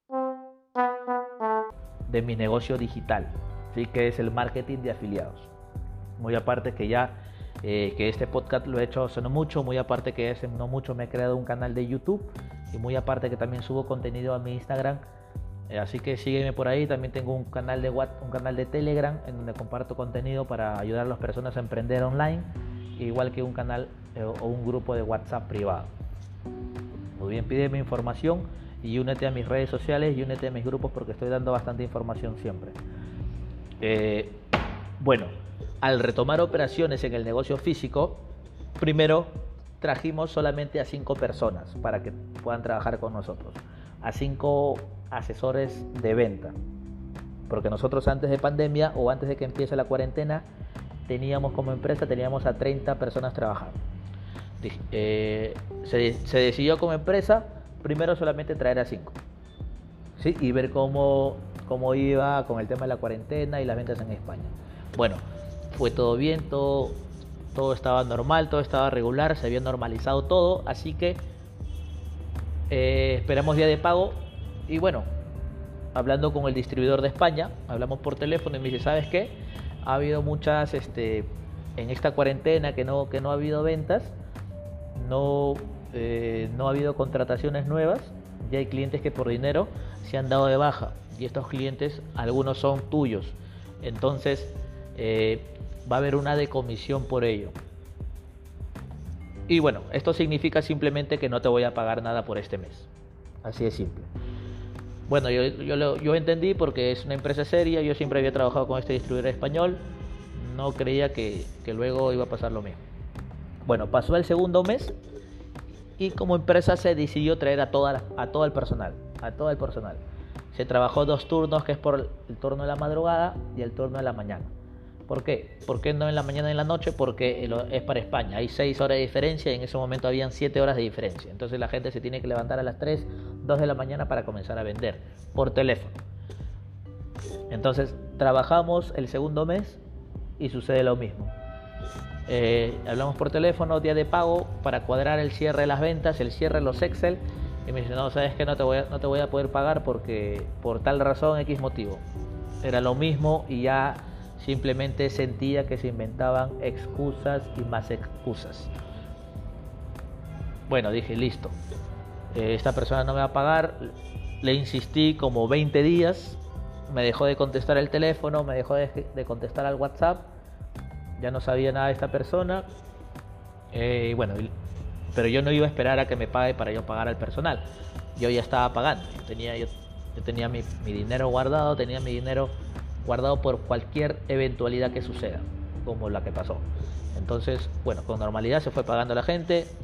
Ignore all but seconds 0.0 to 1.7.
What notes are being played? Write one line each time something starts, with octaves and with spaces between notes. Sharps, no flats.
C4
B3
B3
A3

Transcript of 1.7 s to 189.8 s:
de mi negocio digital que es el marketing de afiliados. Muy aparte que ya eh, que este podcast lo he hecho hace no mucho, muy aparte que hace no mucho me he creado un canal de YouTube y muy aparte que también subo contenido a mi Instagram. Eh, así que sígueme por ahí, también tengo un canal de WhatsApp, un canal de Telegram en donde comparto contenido para ayudar a las personas a emprender online, igual que un canal eh, o un grupo de WhatsApp privado. Muy bien, pídeme información y únete a mis redes sociales y únete a mis grupos porque estoy dando bastante información siempre. Eh, bueno, al retomar operaciones en el negocio físico, primero trajimos solamente a cinco personas para que puedan trabajar con nosotros, a cinco asesores de venta, porque nosotros antes de pandemia o antes de que empiece la cuarentena teníamos como empresa teníamos a 30 personas trabajando. Eh, se, decidió como empresa primero solamente traer a cinco y ver cómo cómo iba con el tema de la cuarentena y las ventas en España. Bueno, fue todo bien, todo, estaba normal, todo estaba regular, se había normalizado todo, así que eh, esperamos día de pago y bueno, hablando con el distribuidor de España, hablamos por teléfono y me dice, ¿sabes qué? Ha habido muchas, este, en esta cuarentena que no, que no ha habido ventas, no, eh, no ha habido contrataciones nuevas, ya hay clientes que por dinero se han dado de baja y estos clientes, algunos son tuyos. Entonces eh, va a haber una decomisión por ello. Y bueno, esto significa simplemente que no te voy a pagar nada por este mes. Así de simple. Bueno, yo, yo, yo entendí porque es una empresa seria, yo siempre había trabajado con este distribuidor español, no creía que, que luego iba a pasar lo mismo. Bueno, pasó el segundo mes y como empresa se decidió traer a, toda a todo el personal, a todo el personal. Se trabajó dos turnos, que es por el turno de la madrugada y el turno de la mañana. ¿Por qué? ¿Por qué no en la mañana y en la noche? Porque es para España. Hay 6 horas de diferencia y en ese momento habían 7 horas de diferencia. Entonces la gente se tiene que levantar a las 3, 2 de la mañana para comenzar a vender por teléfono. Entonces trabajamos el segundo mes y sucede lo mismo. Eh, hablamos por teléfono, día de pago, para cuadrar el cierre de las ventas, el cierre de los Excel. Y me dice, no, sabes que no te voy a, no te voy a poder pagar porque por tal razón, X motivo. Era lo mismo y ya Simplemente sentía que se inventaban excusas y más excusas. Bueno, dije, listo. Eh, esta persona no me va a pagar. Le insistí como 20 días. Me dejó de contestar el teléfono, me dejó de, contestar al WhatsApp. Ya no sabía nada de esta persona. Eh, bueno, pero yo no iba a esperar a que me pague para yo pagar al personal. Yo ya estaba pagando. tenía, yo, tenía mi, dinero guardado, tenía mi dinero guardado por cualquier eventualidad que suceda, como la que pasó. Entonces, bueno, con normalidad se fue pagando la gente.